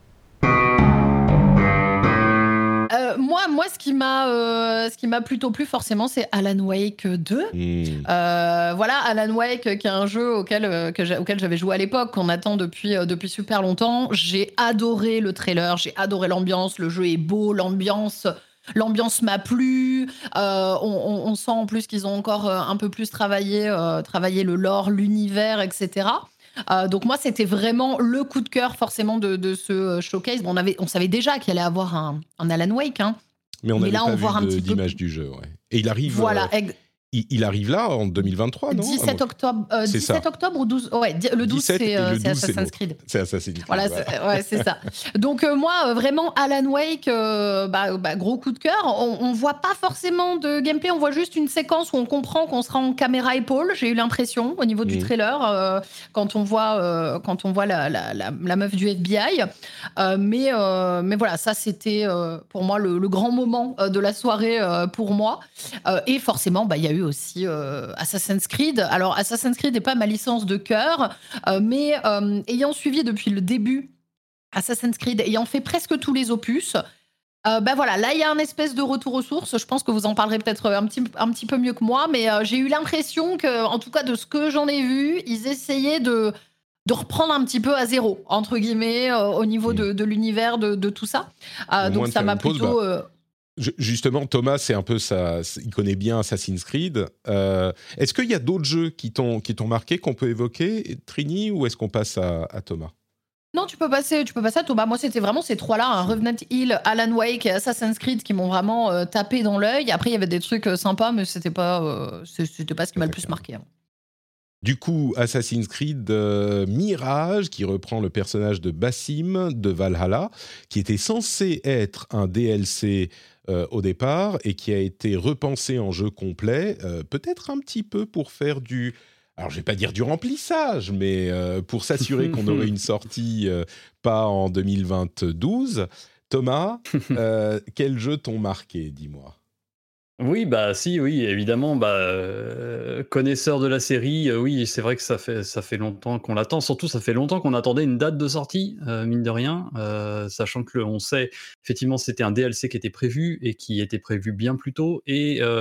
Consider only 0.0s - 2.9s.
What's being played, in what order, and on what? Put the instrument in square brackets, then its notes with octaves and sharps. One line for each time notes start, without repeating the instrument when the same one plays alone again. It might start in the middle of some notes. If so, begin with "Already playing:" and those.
[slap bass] B2
C#2
G1
G2
A2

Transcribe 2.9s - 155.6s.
Euh, moi, moi, ce qui m'a, euh, ce qui m'a plutôt plu forcément, c'est Alan Wake 2. Hmm. voilà, Alan Wake, qui est un jeu auquel, auquel j'avais joué à l'époque, qu'on attend depuis, depuis super longtemps. J'ai adoré le trailer, j'ai adoré l'ambiance. Le jeu est beau, l'ambiance. L'ambiance m'a plu. On, sent en plus qu'ils ont encore un peu plus travaillé, travaillé le lore, l'univers, etc. Euh, donc moi, c'était vraiment le coup de cœur forcément de, ce euh, showcase. on, avait, on savait déjà qu'il allait avoir un, Alan Wake. Hein. Mais on n'avait pas vu d'image du jeu. Ouais. Et il arrive. Voilà, euh, il, arrive là en 2023, non? 17 ah, octobre, 17 octobre ou 12 Ouais, le 12 c'est Assassin's Creed. C'est Assassin's Creed. Voilà, ouais, c'est ça. Donc moi, vraiment, Alan Wake, bah, bah, gros coup de cœur. On, ne voit pas forcément de gameplay, on voit juste une séquence où on comprend qu'on sera en caméra épaule. J'ai eu l'impression au niveau du mm. trailer quand on voit quand on voit la, la, la, meuf du FBI. mais mais voilà, ça c'était pour moi le, le, grand moment de la soirée pour moi. et forcément, bah il y a eu aussi euh, Assassin's Creed. Alors, Assassin's Creed n'est pas ma licence de cœur, euh, mais euh, ayant suivi depuis le début Assassin's Creed, ayant fait presque tous les opus, ben voilà, là il y a un espèce de retour aux sources. Je pense que vous en parlerez peut-être un petit, un petit peu mieux que moi, mais j'ai eu l'impression que, en tout cas de ce que j'en ai vu, ils essayaient de, de reprendre un petit peu à zéro, entre guillemets, au niveau de, de l'univers, de, de, tout ça. donc ça m'a plutôt... Bah, Justement, Thomas, c'est un peu ça. Il connaît bien Assassin's Creed. Euh, est-ce qu'il y a d'autres jeux qui t'ont qui t'ont marqué qu'on peut évoquer, Trini, ou est-ce qu'on passe à, Thomas? Non, tu peux passer, tu peux passer à Thomas. Moi, c'était vraiment ces trois-là, hein. Revenant Hill, Alan Wake et Assassin's Creed, qui m'ont vraiment euh, tapé dans l'œil. Après, il y avait des trucs euh, sympas, mais c'était pas, c'était pas ce qui m'a le plus marqué. Hein. Du coup, Assassin's Creed Mirage, qui reprend le personnage de Bassim de Valhalla, qui était censé être un DLC euh, au départ et qui a été repensé en jeu complet, euh, peut-être un petit peu pour faire du... Alors, je vais pas dire du remplissage, mais euh, pour s'assurer qu'on aurait une sortie pas en 2022. Thomas, quel jeu t'ont marqué, dis-moi? Oui, bah si, oui, évidemment, bah, euh, connaisseur de la série, euh, oui, c'est vrai que ça fait, ça fait longtemps qu'on l'attend. Surtout, ça fait longtemps qu'on attendait une date de sortie, euh, mine de rien, sachant que on sait, effectivement, c'était un DLC qui était prévu et qui était prévu bien plus tôt et